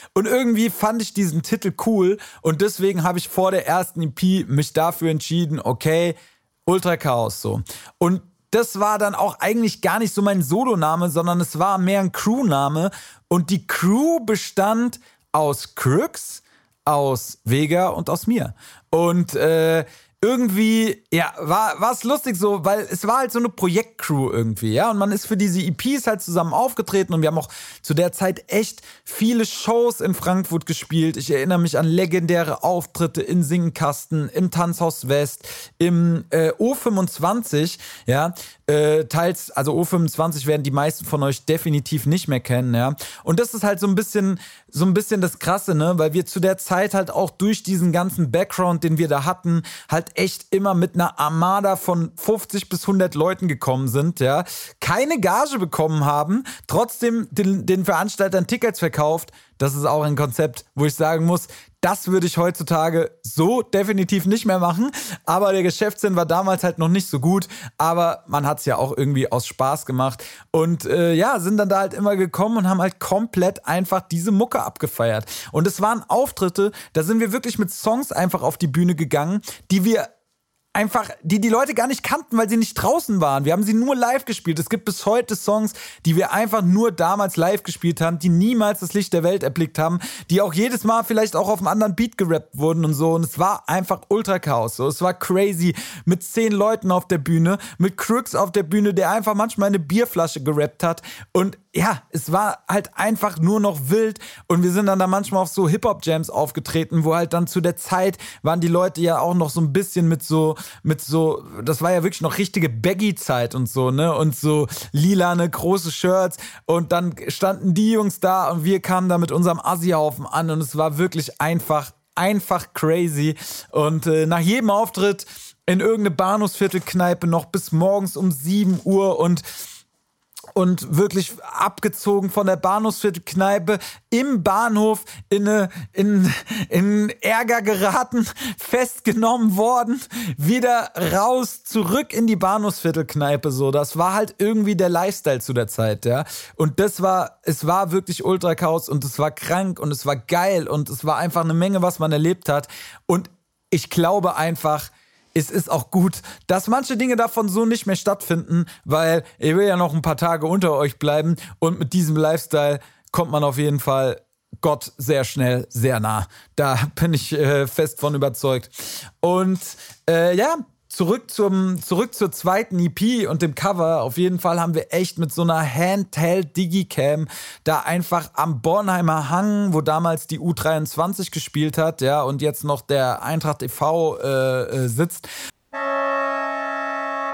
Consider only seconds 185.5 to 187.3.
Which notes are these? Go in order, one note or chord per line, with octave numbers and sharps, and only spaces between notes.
C#4 C#5 D#5 E5 A5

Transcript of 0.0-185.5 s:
Und irgendwie fand ich diesen Titel cool. Und deswegen habe ich vor der ersten EP mich dafür entschieden, okay, Ultra Chaos so. Und das war dann auch eigentlich gar nicht so mein Soloname, sondern es war mehr ein Crewname. Und die Crew bestand aus Crooks, aus Vega und aus mir. Und äh, irgendwie, ja, war es lustig so, weil es war halt so eine Projektcrew irgendwie, ja, und man ist für diese EPs halt zusammen aufgetreten und wir haben auch zu der Zeit echt viele Shows in Frankfurt gespielt. Ich erinnere mich an legendäre Auftritte in Singkasten, im Tanzhaus West, im äh, O25, ja, äh, teils, also O25 werden die meisten von euch definitiv nicht mehr kennen, ja. Und das ist halt so ein bisschen, so ein bisschen das Krasse, ne, weil wir zu der Zeit halt auch durch diesen ganzen Background, den wir da hatten, halt echt immer mit einer Armada von 50 bis 100 Leuten gekommen sind, ja, keine Gage bekommen haben, trotzdem den, den Veranstaltern Tickets verkauft. Das ist auch ein Konzept, wo ich sagen muss, das würde ich heutzutage so definitiv nicht mehr machen. Aber der Geschäftssinn war damals halt noch nicht so gut. Aber man hat es ja auch irgendwie aus Spaß gemacht. Und äh, ja, sind dann da halt immer gekommen und haben halt komplett einfach diese Mucke abgefeiert. Und es waren Auftritte, da sind wir wirklich mit Songs einfach auf die Bühne gegangen, die wir einfach, die die Leute gar nicht kannten, weil sie nicht draußen waren. Wir haben sie nur live gespielt. Es gibt bis heute Songs, die wir einfach nur damals live gespielt haben, die niemals das Licht der Welt erblickt haben, die auch jedes Mal vielleicht auch auf einem anderen Beat gerappt wurden und so. Und es war einfach ultra Chaos. So, es war crazy mit zehn Leuten auf der Bühne, mit Crooks auf der Bühne, der einfach manchmal eine Bierflasche gerappt hat. Und ja, es war halt einfach nur noch wild und wir sind dann da manchmal auf so Hip-Hop-Jams aufgetreten, wo halt dann zu der Zeit waren die Leute ja auch noch so ein bisschen mit so, mit so, das war ja wirklich noch richtige Baggy-Zeit und so, ne, und so lilane große Shirts. Und dann standen die Jungs da und wir kamen da mit unserem Assi-Haufen an und es war wirklich einfach, einfach crazy. Und äh, nach jedem Auftritt in irgendeine Bahnhofsviertelkneipe noch bis morgens um 7 Uhr und und wirklich abgezogen von der Bahnhofsviertelkneipe im Bahnhof in, eine, in, in Ärger geraten, festgenommen worden, wieder raus, zurück in die Bahnhofsviertelkneipe so. Das war halt irgendwie der Lifestyle zu der Zeit, ja. Und das war, es war wirklich Ultra Chaos und es war krank und es war geil und es war einfach eine Menge, was man erlebt hat. Und ich glaube einfach, es ist auch gut, dass manche Dinge davon so nicht mehr stattfinden, weil ich will ja noch ein paar Tage unter euch bleiben und mit diesem Lifestyle kommt man auf jeden Fall Gott sehr schnell, sehr nah. Da bin ich äh, fest von überzeugt. Und äh, ja, zurück zum zurück zur zweiten EP und dem Cover. Auf jeden Fall haben wir echt mit so einer Handheld Digicam da einfach am Bornheimer Hang, wo damals die U23 gespielt hat, ja, und jetzt noch der Eintracht e.V. Äh, äh, sitzt,